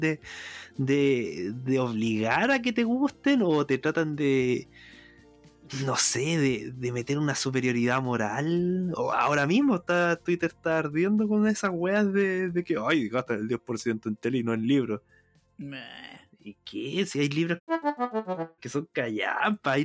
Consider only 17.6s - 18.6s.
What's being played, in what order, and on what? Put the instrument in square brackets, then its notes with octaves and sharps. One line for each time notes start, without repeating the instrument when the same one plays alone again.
[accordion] E4
D4
B3
A3
F#3
E3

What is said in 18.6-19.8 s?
que son callampa, hay